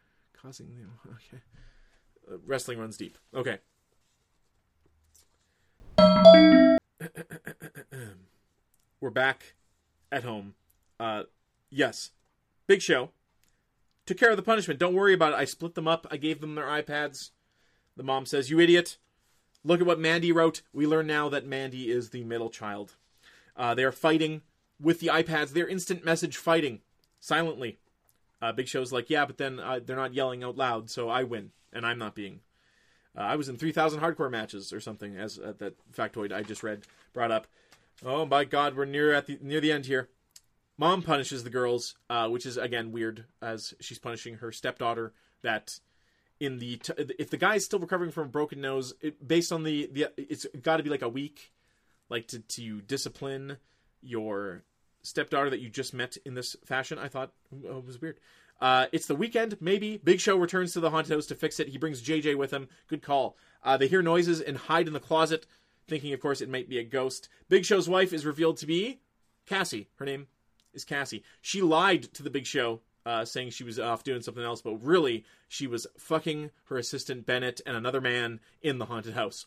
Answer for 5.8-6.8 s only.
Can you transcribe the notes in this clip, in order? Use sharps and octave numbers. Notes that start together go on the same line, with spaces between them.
F#3 D#5
F#3
E5
D#4
C4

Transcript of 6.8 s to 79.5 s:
We're back at home. Uh, yes, Big Show took care of the punishment. Don't worry about it. I split them up. I gave them their iPads. The mom says, "You idiot! Look at what Mandy wrote." We learn now that Mandy is the middle child. Uh, they are fighting with the iPads. They're instant message fighting silently. Uh, Big Show's like, yeah, but then uh, they're not yelling out loud, so I win, and I'm not being. Uh, I was in 3,000 hardcore matches or something, as uh, that factoid I just read brought up. Oh my God, we're near at the near the end here. Mom punishes the girls, uh, which is again weird, as she's punishing her stepdaughter. That in the t- if the guy's still recovering from a broken nose, it, based on the the it's got to be like a week, like to to discipline your stepdaughter that you just met in this fashion. I thought oh, it was weird. Uh, it's the weekend, maybe. Big Show returns to the haunted house to fix it. He brings JJ with him. Good call. Uh, they hear noises and hide in the closet, thinking, of course, it might be a ghost. Big Show's wife is revealed to be Cassie. Her name is Cassie. She lied to the Big Show, uh, saying she was off doing something else, but really, she was fucking her assistant Bennett and another man in the haunted house.